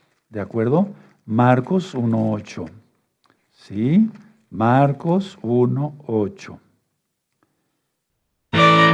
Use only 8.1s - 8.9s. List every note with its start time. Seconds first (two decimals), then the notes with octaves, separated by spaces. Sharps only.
8.54 E3 A3 D5 A#5